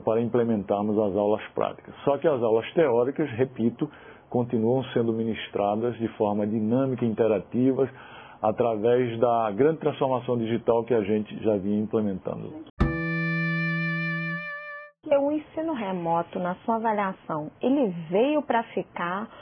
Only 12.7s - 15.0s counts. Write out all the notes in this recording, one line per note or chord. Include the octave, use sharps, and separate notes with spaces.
E3 D5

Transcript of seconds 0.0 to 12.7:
para implementarmos as aulas práticas. Só que as aulas teóricas, repito, continuam sendo ministradas de forma dinâmica e interativa. através da grande transformação digital que a gente já vinha implementando.